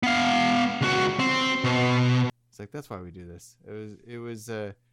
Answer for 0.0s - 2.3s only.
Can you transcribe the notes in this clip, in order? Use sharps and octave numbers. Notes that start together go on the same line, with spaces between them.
B3 F5
C#2 F#4
C4
B2